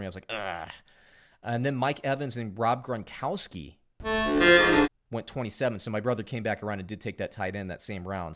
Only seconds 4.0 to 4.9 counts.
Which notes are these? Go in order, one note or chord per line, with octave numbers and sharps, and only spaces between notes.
A3
D2
F3
G#2
D3